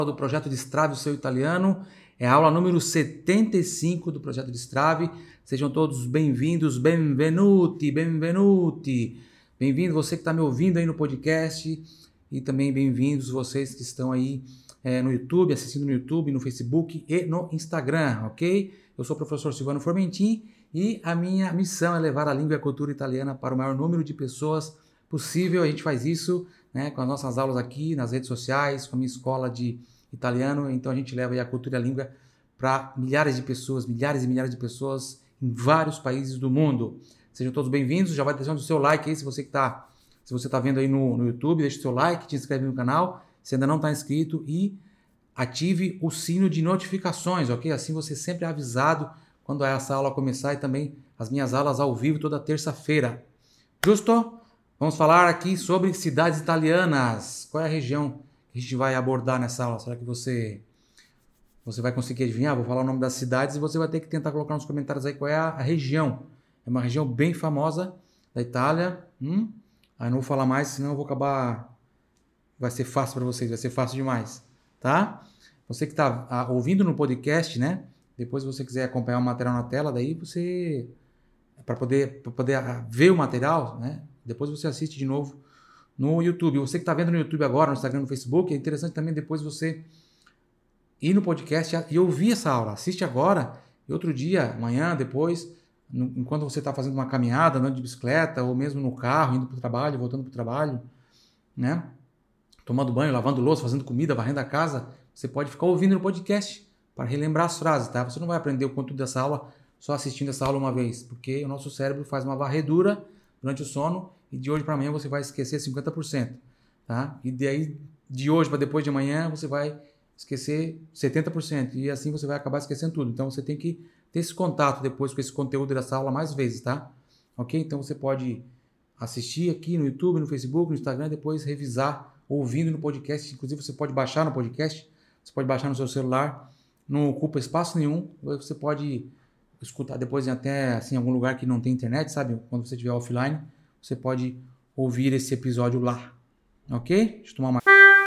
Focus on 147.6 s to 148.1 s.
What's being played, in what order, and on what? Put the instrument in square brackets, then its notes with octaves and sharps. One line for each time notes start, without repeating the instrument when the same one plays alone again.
[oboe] G4